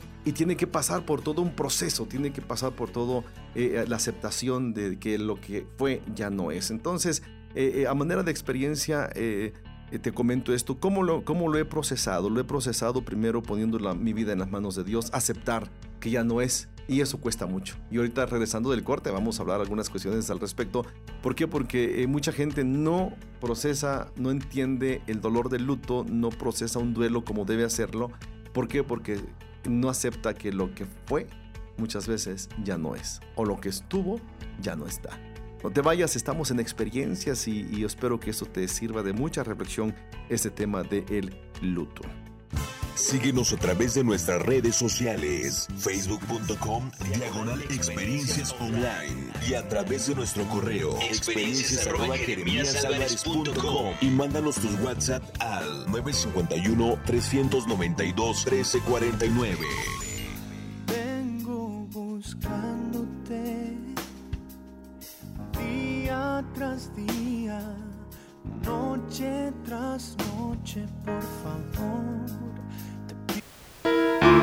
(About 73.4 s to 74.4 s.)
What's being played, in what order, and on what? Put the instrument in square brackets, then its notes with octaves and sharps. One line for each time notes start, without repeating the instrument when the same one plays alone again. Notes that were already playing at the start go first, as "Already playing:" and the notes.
[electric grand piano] E4 A#4
[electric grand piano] D2 E4 D6 [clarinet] F4